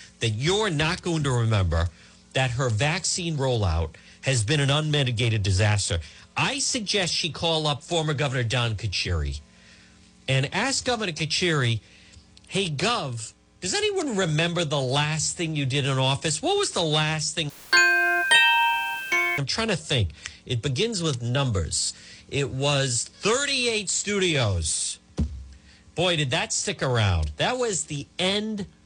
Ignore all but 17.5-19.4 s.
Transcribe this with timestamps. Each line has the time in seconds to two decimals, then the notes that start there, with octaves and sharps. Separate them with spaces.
17.73 F4 G6 D#7
18.31 G5 A#5 E7 G7
19.12 F4 C#7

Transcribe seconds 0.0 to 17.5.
that you're not going to remember that her vaccine rollout has been an unmitigated disaster. I suggest she call up former Governor Don Carcieri and ask Governor Carcieri, hey, Gov, does anyone remember the last thing you did in office? What was the last thing?